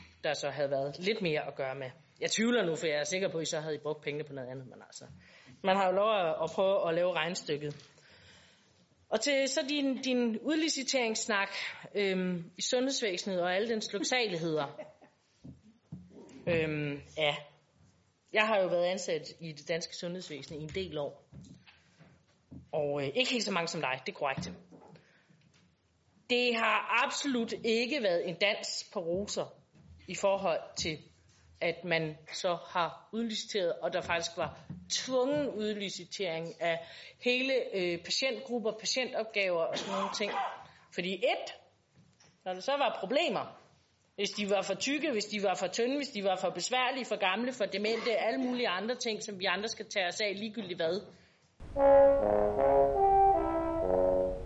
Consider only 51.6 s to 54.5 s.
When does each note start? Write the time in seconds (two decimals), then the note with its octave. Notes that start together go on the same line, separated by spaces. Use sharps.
51.77 C#4
52.20 G#2
52.56 C#3
52.95 G4
53.34 E4
53.82 F#2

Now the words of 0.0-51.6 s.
der så havde været lidt mere at gøre med. Jeg tvivler nu, for jeg er sikker på, at I så havde I brugt pengene på noget andet. Men altså, man har jo lov at, at prøve at lave regnstykket. Og til så din, din udliciteringssnak øhm, i sundhedsvæsenet og alle dens luksaligheder øhm, ja, jeg har jo været ansat i det danske sundhedsvæsen i en del år. Og øh, ikke helt så mange som dig, det er korrekt. Det har absolut ikke været en dans på roser i forhold til, at man så har udliciteret, og der faktisk var tvungen udlicitering af hele øh, patientgrupper, patientopgaver og sådan nogle ting. Fordi et, når der så var problemer, hvis de var for tykke, hvis de var for tynde, hvis de var for besværlige, for gamle, for demente, alle mulige andre ting, som vi andre skal tage os af ligegyldigt hvad,